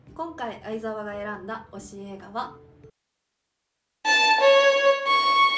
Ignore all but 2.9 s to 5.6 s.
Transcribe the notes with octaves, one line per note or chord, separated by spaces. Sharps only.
A5
C#5
C#6